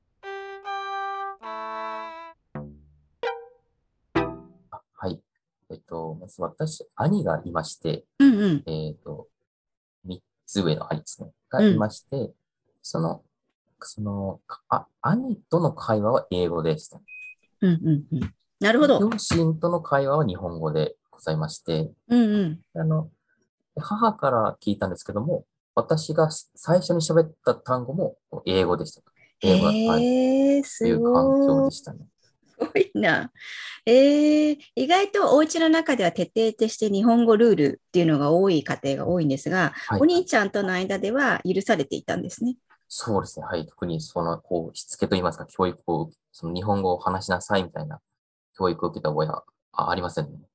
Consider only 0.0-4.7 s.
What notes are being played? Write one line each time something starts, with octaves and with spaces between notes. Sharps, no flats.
G4
G4 G5
A3 E4
D2
A#4 B4 G5
B1 E3 E4 G4 A5 D#6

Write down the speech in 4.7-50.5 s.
はい。えっと、まず私、兄がいまして、うんうん。えっと、三つ上の兄ですね。がいまして、うん、そのその、あ、兄との会話は英語でした。うんうんうん。なるほど。両親との会話は日本語でございまして、うんうん。あの、母から聞いたんですけども、私が最初に喋った単語も英語でした。英語だったという環境でしたね。すごいな。えー、意外とお家の中では徹底として日本語ルールっていうのが多い家庭が多いんですが、はい、お兄ちゃんとの間では許されていたんですね。そうですね。はい。特にその、こう、しつけといいますか、教育を、その日本語を話しなさいみたいな教育を受けた覚えはありませんね。